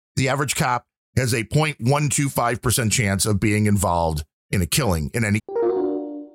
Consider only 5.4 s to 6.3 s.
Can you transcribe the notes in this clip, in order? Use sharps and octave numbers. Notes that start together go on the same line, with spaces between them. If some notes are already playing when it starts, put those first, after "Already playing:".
G4
A#4
F4
F#4
D4